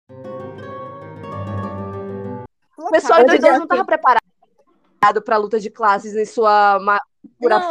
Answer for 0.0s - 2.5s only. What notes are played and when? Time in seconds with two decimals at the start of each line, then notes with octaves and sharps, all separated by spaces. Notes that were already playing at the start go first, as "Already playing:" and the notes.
0.09 C3
0.24 C3 F#4
0.39 D#3 G4
0.55 C3 C5
0.63 C#5
0.70 C3
0.86 D#3
1.02 D#3
1.16 D#3
1.23 C#5
1.32 G2 D5
1.47 G2 C#5
1.57 C#5
1.62 G2 D5
1.78 G3
1.93 G3
2.09 B2
2.24 B2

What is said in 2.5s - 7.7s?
O pessoal em 2012 não estava preparado para a luta de classes em sua pura Não.